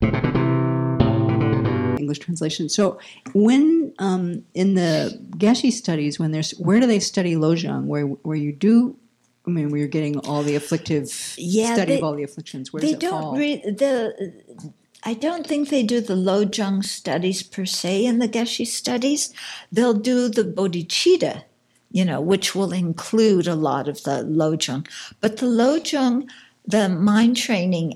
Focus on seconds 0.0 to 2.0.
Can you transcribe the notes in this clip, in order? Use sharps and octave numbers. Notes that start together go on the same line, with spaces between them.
A2 C3
A2 C3
B2 D3
C3 E3
A2 C3
E3
D3
C3
G2 B2